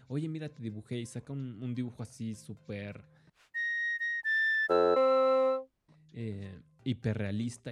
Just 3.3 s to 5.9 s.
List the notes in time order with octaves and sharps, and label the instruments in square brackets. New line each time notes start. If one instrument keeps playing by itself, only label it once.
[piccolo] A#6
A#6
A6
[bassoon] F2 [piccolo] E6
[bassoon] C4